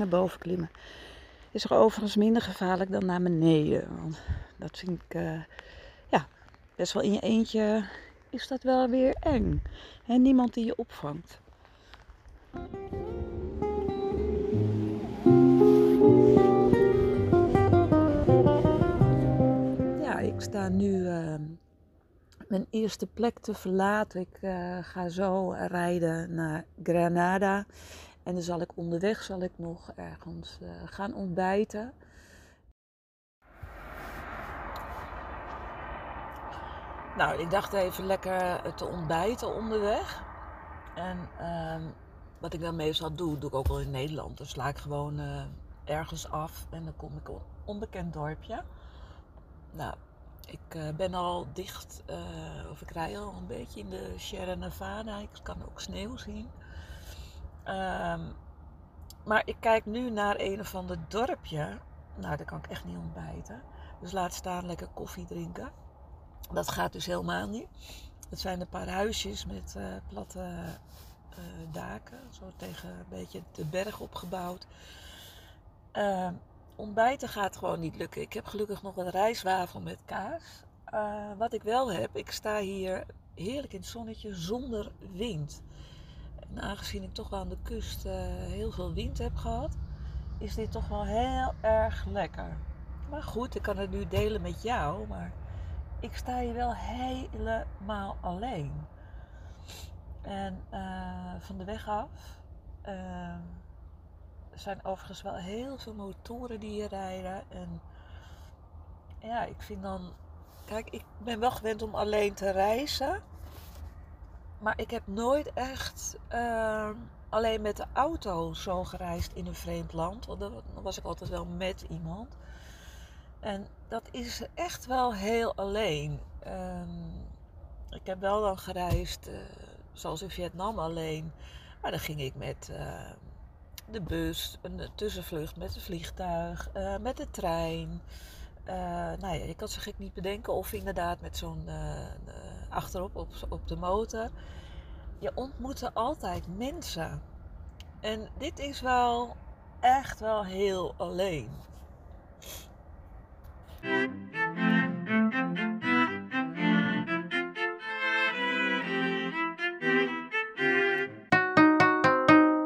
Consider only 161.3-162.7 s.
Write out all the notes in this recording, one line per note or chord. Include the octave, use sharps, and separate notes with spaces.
F#4
D#4
F#4
C4
D#4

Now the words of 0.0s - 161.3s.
naar boven klimmen. Is er overigens minder gevaarlijk dan naar beneden. Want dat vind ik ja, best wel in je eentje is dat wel weer eng. En niemand die je opvangt. Ja, ik sta nu uh, mijn eerste plek te verlaten. Ik uh, ga zo rijden naar Granada. En dan zal ik onderweg zal ik nog ergens uh, gaan ontbijten. Nou, ik dacht even lekker te ontbijten onderweg. En uh, wat ik dan meestal doe, doe ik ook wel in Nederland. Dan sla ik gewoon uh, ergens af en dan kom ik op een onbekend dorpje. Nou, ik ben al dicht, of ik rij al een beetje in de Sierra Nevada. Ik kan ook sneeuw zien. Um, maar ik kijk nu naar een of ander dorpje. Nou, daar kan ik echt niet ontbijten. Dus laat staan lekker koffie drinken. Dat gaat dus helemaal niet. Het zijn een paar huisjes met uh, platte uh, daken, zo tegen een beetje de berg opgebouwd. Uh, ontbijten gaat gewoon niet lukken. Ik heb gelukkig nog een rijstwafel met kaas. wat ik wel heb, ik sta hier heerlijk in het zonnetje zonder wind. En aangezien ik toch wel aan de kust heel veel wind heb gehad, is dit toch wel heel erg lekker. Maar goed, ik kan het nu delen met jou, maar ik sta hier wel helemaal alleen. En uh, van de weg af uh, zijn overigens wel heel veel motoren die hier rijden. En ja, ik vind dan. Kijk, ik ben wel gewend om alleen te reizen. Maar ik heb nooit echt uh, alleen met de auto zo gereisd in een vreemd land. Want dan was ik altijd wel met iemand. En dat is echt wel heel alleen. Um, ik heb wel dan gereisd, uh, zoals in Vietnam alleen. Maar dan ging ik met uh, de bus, een tussenvlucht met het vliegtuig, uh, met de trein. Nou ja, je kan zich gek niet bedenken. Of inderdaad met zo'n achterop op, op de motor. Je ontmoette altijd mensen. En dit is wel echt wel heel alleen.